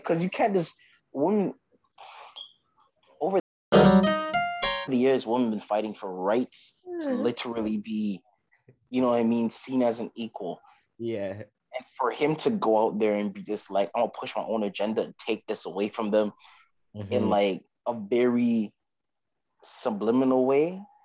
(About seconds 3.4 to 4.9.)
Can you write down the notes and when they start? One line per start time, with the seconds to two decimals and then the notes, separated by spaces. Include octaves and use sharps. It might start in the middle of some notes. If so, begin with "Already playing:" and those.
3.72 C#2 D3 D#3 F#3 G3
3.84 F#3 G3
4.03 D#4 D#5
4.34 F5
4.62 C#5 G5 A#5 C6 C#6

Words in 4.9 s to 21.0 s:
the years, women have been fighting for rights to mm. literally be, you know what I mean, seen as an equal. Yeah. And for him to go out there and be just like, I'm gonna push my own agenda and take this away from them mm-hmm. in like a very subliminal way.